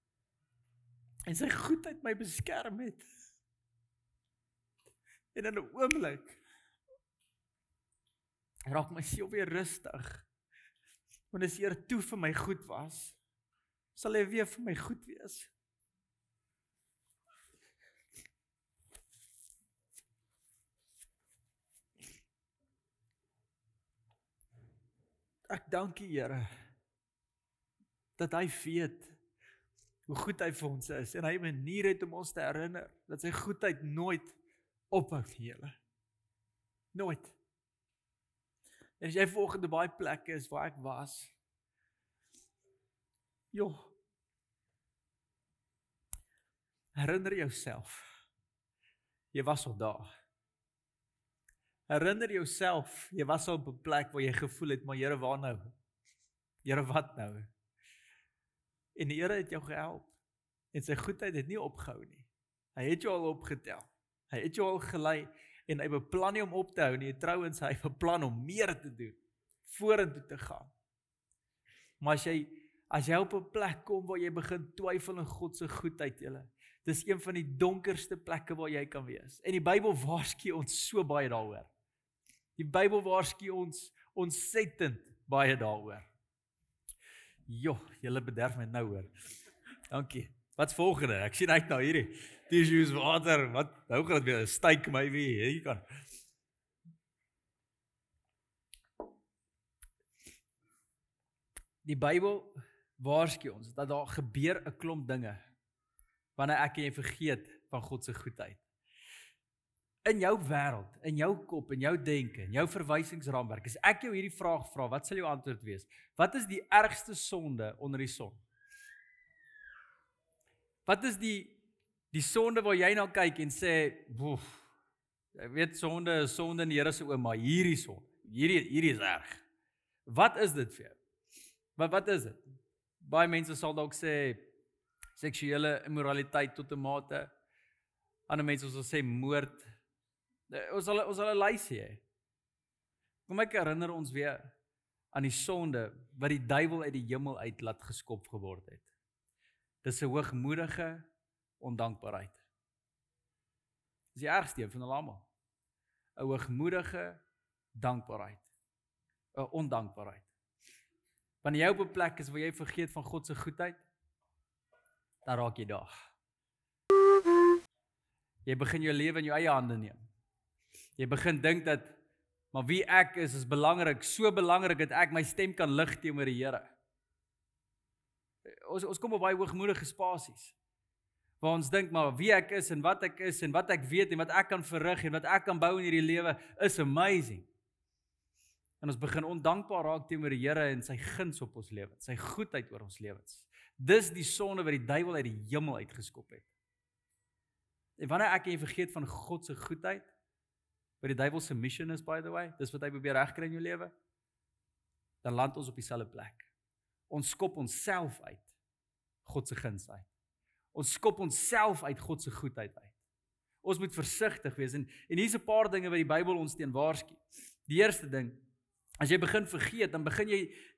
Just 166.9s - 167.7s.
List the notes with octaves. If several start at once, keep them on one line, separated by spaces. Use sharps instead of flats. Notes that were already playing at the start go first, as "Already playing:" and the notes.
Already playing: G4
F4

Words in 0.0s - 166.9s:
En sy goedheid my beskerm het. En in 'n oomblik raak my siel weer rustig. Want as Here toe vir my goed was, sal hy weer vir my goed wees. Ek dank U Here dat hy weet hoe goed hy vir ons is en hy 'n manier het om ons te herinner dat sy goedheid nooit ophou nie, Here. Nooit. En as jy volgende baie plekke is waar ek was. Jo. Herinner jouself. Jy was al daar. Herinner jouself, jy was op 'n plek waar jy gevoel het, maar Here, waar nou? Here, wat nou? En die Here het jou gehelp. En sy goedheid het nie opgehou nie. Hy het jou al opgetel. Hy het jou al gelei en hy beplan nie om op te hou nie. Trouwens, hy beplan om meer te doen, vorentoe te gaan. Maar as jy as jy op 'n plek kom waar jy begin twyfel in God se goedheid, julle, dis een van die donkerste plekke waar jy kan wees. En die Bybel waarsku ons so baie daaroor. Die Bybel waarsku ons ontsettend baie daaroor. Jo, julle bederf my nou hoor. Dankie. Wat's volgende? Ek sien uit na hierdie tissues water. Wat gaan dit weer styk my wie? Hier kan. Die Bybel waarsku ons dat daar gebeur 'n klomp dinge wanneer ek en jy vergeet van God se goedheid. In jou wêreld, in jou kop, in jou denke, in jou verwysingsraamwerk, as ek jou hierdie vraag vra, wat sal jou antwoord wees? Wat is die ergste sonde onder die son? Wat is die die sonde waar jy na nou kyk en sê, "Boef, ek weet sonde is sonde in die Here se oë, maar hierdie sonde, hierdie hierdie is erg." Wat is dit vir jou? Wat wat is dit? Baie mense sal dalk sê seksuele immoraliteit tot 'n mate. Ander mense sal sê moord. Eh, ons sal ons sal 'n lysie hê. Kom ek herinner ons weer aan die sonde wat die duiwel uit die hemel uit laat geskop geword het. Dis 'n hoogmoedige ondankbaarheid. Dis die ergste een van hulle almal. 'n Hoogmoedige dankbaarheid. 'n Ondankbaarheid. Wanneer jy op 'n plek is waar jy vergeet van God se goedheid, dan raak jy daar.